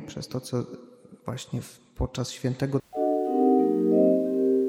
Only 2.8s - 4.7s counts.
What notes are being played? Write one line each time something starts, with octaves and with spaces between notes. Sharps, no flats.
D4 F#4 A4 D#5 F#5
C4 D#4 G4 A#4 F#5
F#3 A#3 D#4 G4 A#4
C4 G4 C5 D#5
C4 G4 A#4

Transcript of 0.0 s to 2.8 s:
przez to, co właśnie podczas świętego